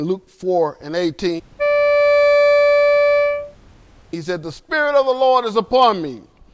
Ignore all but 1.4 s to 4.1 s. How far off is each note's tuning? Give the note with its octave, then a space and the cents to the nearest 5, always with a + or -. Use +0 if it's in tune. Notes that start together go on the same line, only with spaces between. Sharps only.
D5 -20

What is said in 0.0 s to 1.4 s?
Luke 4 and 18,